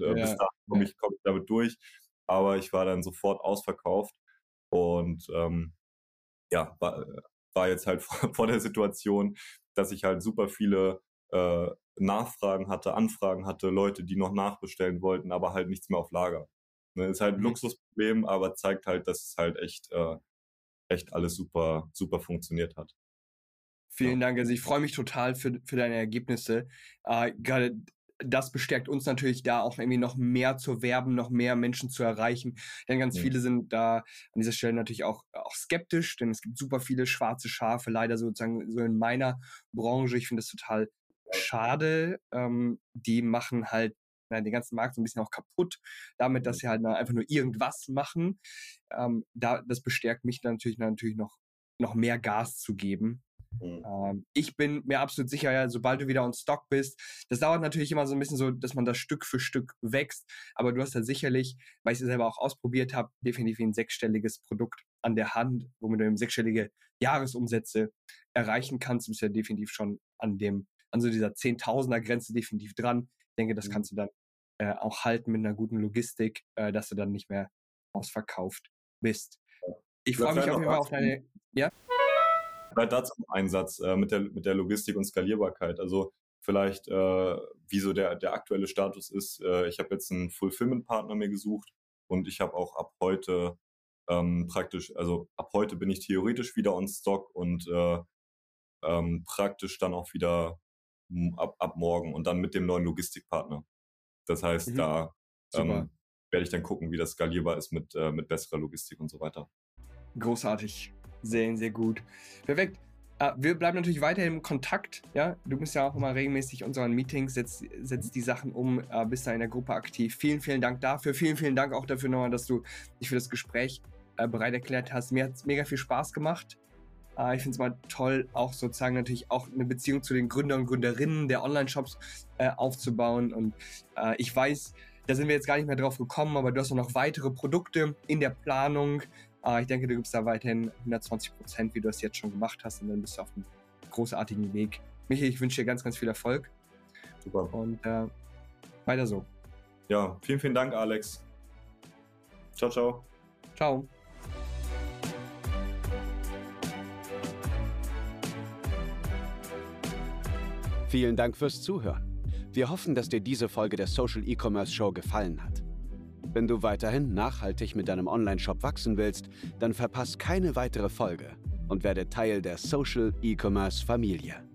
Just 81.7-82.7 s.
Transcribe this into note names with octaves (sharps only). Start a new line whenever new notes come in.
B4
C#5
D#5
E5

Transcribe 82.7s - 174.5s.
Vielleicht dazu ein Einsatz äh, mit, der, mit der Logistik und Skalierbarkeit. Also vielleicht, äh, wie so der, der aktuelle Status ist. Äh, ich habe jetzt einen Fulfillment-Partner mir gesucht und ich habe auch ab heute ähm, praktisch, also ab heute bin ich theoretisch wieder on Stock und äh, ähm, praktisch dann auch wieder ab, ab morgen und dann mit dem neuen Logistikpartner. Das heißt, mhm. da ähm, werde ich dann gucken, wie das skalierbar ist mit, äh, mit besserer Logistik und so weiter. Großartig. Sehr, sehr gut. Perfekt. Uh, wir bleiben natürlich weiterhin im Kontakt. Ja, du bist ja auch immer regelmäßig unseren Meetings, setzt, setzt die Sachen um, uh, bist da in der Gruppe aktiv. Vielen, vielen Dank dafür. Vielen, vielen Dank auch dafür nochmal, dass du dich für das Gespräch uh, bereit erklärt hast. Mir hat es mega viel Spaß gemacht. ich finde es mal toll, auch sozusagen natürlich auch eine Beziehung zu den Gründern und Gründerinnen der Online-Shops aufzubauen. Und ich weiß, da sind wir jetzt gar nicht mehr drauf gekommen, aber du hast noch weitere Produkte in der Planung. Aber ich denke, du gibst da weiterhin 120 Prozent, wie du es jetzt schon gemacht hast. Und dann bist du auf einem großartigen Weg. Michi, ich wünsche dir ganz, ganz viel Erfolg. Super. Und äh, weiter so. Ja, vielen, vielen Dank, Alex. Ciao, ciao. Ciao. Vielen Dank fürs Zuhören. Wir hoffen, dass dir diese Folge der Social E-Commerce Show gefallen hat. Wenn du weiterhin nachhaltig mit deinem Online-Shop wachsen willst, dann verpass keine weitere Folge und werde Teil der Social E-Commerce Familie.